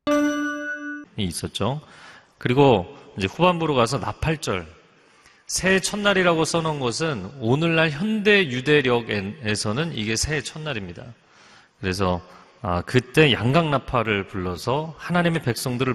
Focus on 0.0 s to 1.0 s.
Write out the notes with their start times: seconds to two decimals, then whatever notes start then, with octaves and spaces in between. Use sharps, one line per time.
0.07 D4 F#6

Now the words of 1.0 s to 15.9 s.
있었죠. 그리고 이제 후반부로 가서 나팔절 새해 첫날이라고 써놓은 것은 오늘날 현대 유대력에서는 이게 새해 첫날입니다. 그래서 아, 그때 양강나팔을 불러서 하나님의 백성들을